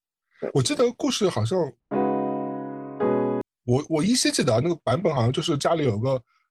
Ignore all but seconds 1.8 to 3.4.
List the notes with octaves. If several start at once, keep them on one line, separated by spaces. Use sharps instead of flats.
C#3 G#3 D#4 F#4 B4
B2 G#3 C#4 G#4 B4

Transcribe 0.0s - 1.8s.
我记得故事好像